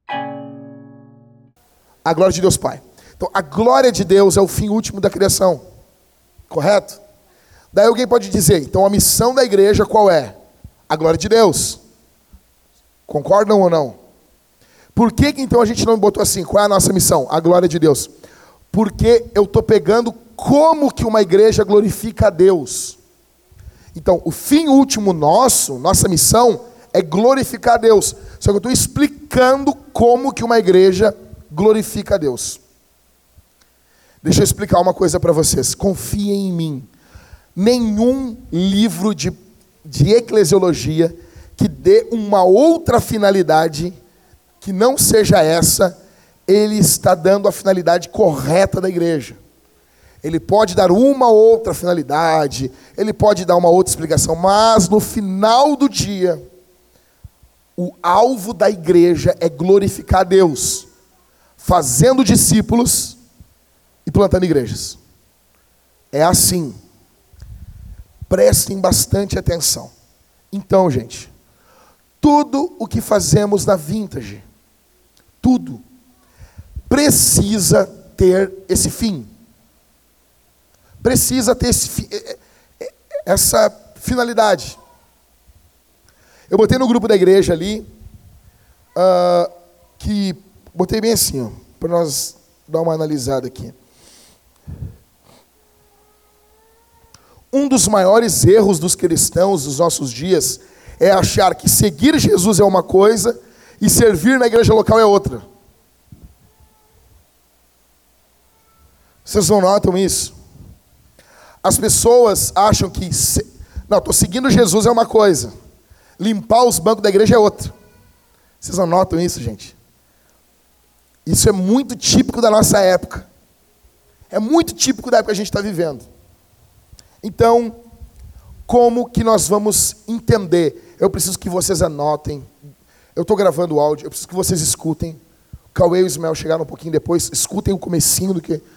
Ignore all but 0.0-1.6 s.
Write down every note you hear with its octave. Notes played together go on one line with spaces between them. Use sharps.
A#2 C#3 D5 G5 G#5 B5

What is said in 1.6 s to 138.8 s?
a glória de Deus Pai. Então, a glória de Deus é o fim último da criação. Correto? Daí alguém pode dizer, então a missão da igreja qual é? A glória de Deus. Concordam ou não? Por que, então a gente não botou assim? Qual é a nossa missão? A glória de Deus. Porque eu estou pegando como que uma igreja glorifica a Deus. Então, o fim último nosso, nossa missão, é glorificar a Deus. Só que eu estou explicando como que uma igreja glorifica a Deus. Deixa eu explicar uma coisa para vocês. Confiem em mim. Nenhum livro de, de eclesiologia que dê uma outra finalidade que não seja essa, ele está dando a finalidade correta da igreja. Ele pode dar uma outra finalidade, ele pode dar uma outra explicação, mas no final do dia, o alvo da igreja é glorificar Deus, fazendo discípulos e plantando igrejas. É assim. Prestem bastante atenção. Então, gente, tudo o que fazemos na Vintage, tudo, precisa ter esse fim. Precisa ter esse, é, é, essa finalidade. Eu botei no grupo da igreja ali, uh, que botei bem assim, para nós dar uma analisada aqui. Um dos maiores erros dos cristãos dos nossos dias é achar que seguir Jesus é uma coisa e servir na igreja local é outra. Vocês não notam isso? As pessoas acham que. Se... Não, estou seguindo Jesus é uma coisa, limpar os bancos da igreja é outra. Vocês não notam isso, gente? Isso é muito típico da nossa época. É muito típico da época que a gente está vivendo. Então, como que nós vamos entender? Eu preciso que vocês anotem. Eu estou gravando o áudio, eu preciso que vocês escutem. O Cauê e o Ismael chegaram um pouquinho depois. Escutem o comecinho do que